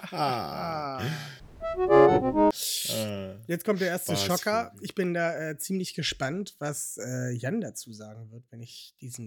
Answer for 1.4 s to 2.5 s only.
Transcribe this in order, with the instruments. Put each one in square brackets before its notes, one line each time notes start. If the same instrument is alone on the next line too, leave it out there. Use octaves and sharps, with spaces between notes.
[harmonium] E5
F#4
C#3 F4 G#4 D5
G2 A#2 C#3 F#3 A4 F#5
B2 C4
G#3 D#4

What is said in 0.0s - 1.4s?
ah.